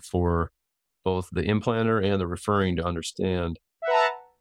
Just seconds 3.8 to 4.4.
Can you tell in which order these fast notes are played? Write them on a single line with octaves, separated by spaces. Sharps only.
E5 F#5 B4 A#5 A5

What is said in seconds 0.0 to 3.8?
for both the implanter and the referring to understand